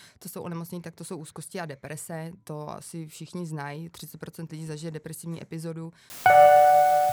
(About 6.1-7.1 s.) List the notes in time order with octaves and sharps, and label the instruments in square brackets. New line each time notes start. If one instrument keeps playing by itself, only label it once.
[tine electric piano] D5 F#5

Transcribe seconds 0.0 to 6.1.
to jsou onemocnění, tak to jsou úzkosti a deprese, to asi všichni znají, 30% lidí zažije depresivní epizodu,